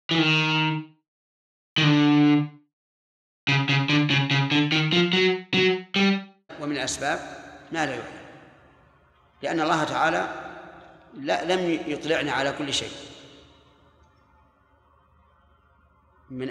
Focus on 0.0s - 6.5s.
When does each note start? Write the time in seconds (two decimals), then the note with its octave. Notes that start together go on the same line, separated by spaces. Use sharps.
0.11 E3
0.19 D#3
1.78 D#3
1.83 D3
3.48 C#3
3.69 C#3
3.89 D3
4.10 C#3
4.31 C#3
4.51 D3
4.72 D#3
4.93 F3
5.13 F#3
5.54 F#3
5.96 G3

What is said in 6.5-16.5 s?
ومن الأسباب ما لا يعلم. لأن الله تعالى لا لم يطلعنا على كل شيء. من